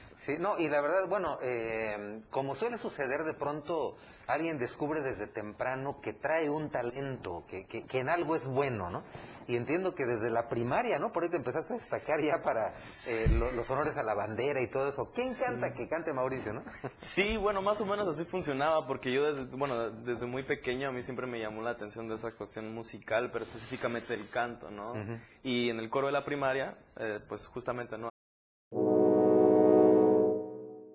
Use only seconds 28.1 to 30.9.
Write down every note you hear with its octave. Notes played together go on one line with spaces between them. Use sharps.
G#2 B2 G3 D#4 F#4 A4